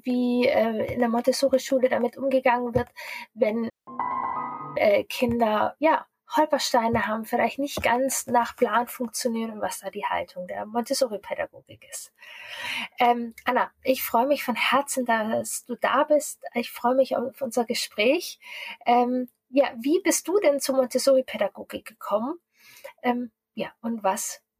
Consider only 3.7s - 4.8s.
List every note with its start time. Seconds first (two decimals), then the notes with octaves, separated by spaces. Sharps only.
3.87 B3 C6
3.99 B5
4.11 B3 C6
4.23 B5
4.35 B3 D#6
4.60 D3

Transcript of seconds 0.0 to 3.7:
wie äh, in der Montessori-Schule damit umgegangen wird, wenn